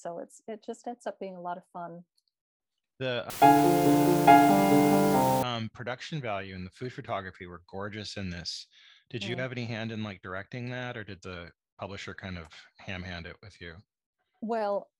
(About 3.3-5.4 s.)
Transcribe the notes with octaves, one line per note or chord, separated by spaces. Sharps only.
D3 F5 G#5
F3
D3
F3
D3 F5 G#5
G3
D3
G3
C3